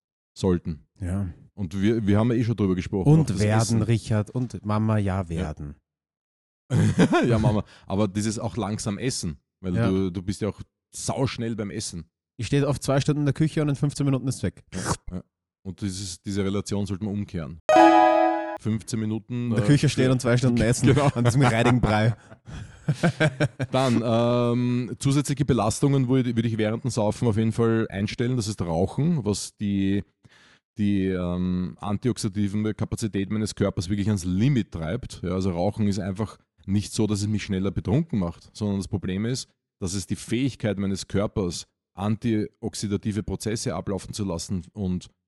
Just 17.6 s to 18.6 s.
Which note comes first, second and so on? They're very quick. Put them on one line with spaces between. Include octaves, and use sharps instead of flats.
D#5 F#5 E4 G#5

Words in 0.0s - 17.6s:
Sollten. Ja. Und wir, wir haben ja eh schon drüber gesprochen. Und werden, Essen. Richard. Und Mama, ja, werden. ja, Mama. Aber dieses auch langsam essen. Weil Ja. du, du bist ja auch sauschnell beim Essen. Ich stehe oft zwei Stunden in der Küche und in 15 Minuten ist es weg. Und dieses, diese Relation sollte man umkehren.